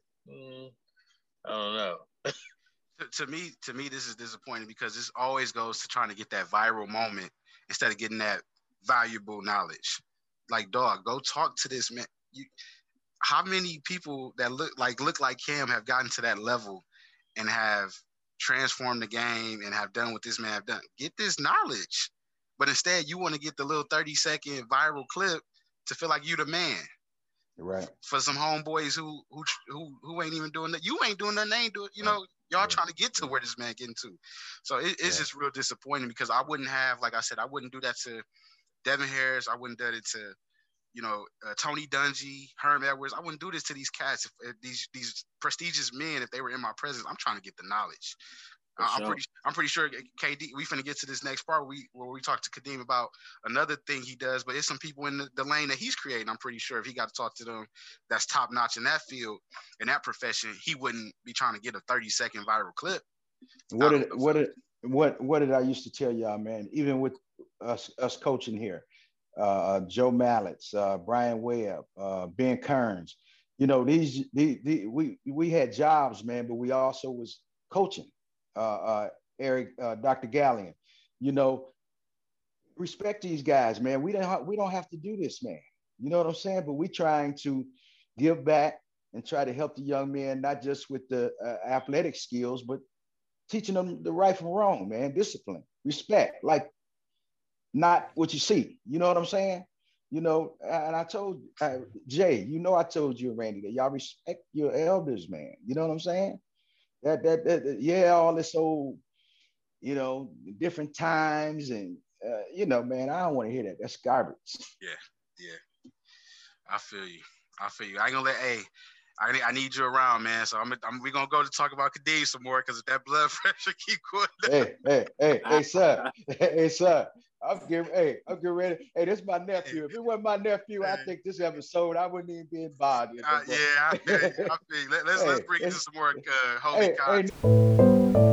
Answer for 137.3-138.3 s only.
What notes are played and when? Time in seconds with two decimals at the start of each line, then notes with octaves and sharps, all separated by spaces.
137.43 A2 B4
137.79 G3 B3 C5
138.15 A2 D5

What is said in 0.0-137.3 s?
Mm, I don't know. to, to me, to me, this is disappointing because this always goes to trying to get that viral moment instead of getting that valuable knowledge. Like, dog, go talk to this man. You, how many people that look like look like him have gotten to that level and have transformed the game and have done what this man have done? Get this knowledge. But instead, you want to get the little 30 second viral clip to feel like you the man. Right. For some homeboys who who who who ain't even doing that. You ain't doing nothing, they ain't doing, you know, y'all trying to get to where this man getting to. So it, it's just real disappointing because I wouldn't have, like I said, I wouldn't do that to Devin Harris. I wouldn't do it to, you know, uh, Tony Dungy, Herm Edwards. I wouldn't do this to these cats, if, if these these prestigious men, if they were in my presence. I'm trying to get the knowledge. I'm pretty. I'm pretty sure KD. We finna get to this next part where we where we talk to Kadeem about another thing he does, but it's some people in the, the lane that he's creating. I'm pretty sure if he got to talk to them, that's top notch in that field, in that profession, he wouldn't be trying to get a 30 second viral clip. What did what did what what did I used to tell y'all, man? Even with us us coaching here, uh, Joe Mallitz, uh, Brian Webb, uh, Ben Kearns. You know these, the, the we we had jobs, man, but we also was coaching uh, uh, Eric, uh, Dr. Gallion. You know, respect these guys, man. We don't we don't have to do this, man. You know what I'm saying? But we trying to give back and try to help the young men, not just with the athletic skills, but teaching them the right from wrong, man. Discipline, respect, like not what you see. You know what I'm saying? You know, and I told uh, Jay, you know, I told you, Randy, that y'all respect your elders, man. You know what I'm saying? That, that, that yeah, all this old, you know, different times and uh, you know, man, I don't want to hear that. That's garbage. Yeah, yeah. I feel you. I feel you. I ain't gonna let. Hey, I need, I need you around, man. So I'm, I'm we gonna go to talk about Kadeem some more because that blood pressure keep going. Down. Hey, hey, hey, hey, sir, hey, sir. I'm getting, hey, I'm getting ready. Hey, this is my nephew. If it wasn't my nephew, I think this episode I wouldn't even be involved. Uh, yeah, I feel, I feel. Let, us hey, let's bring in some more uh, holy hey, content.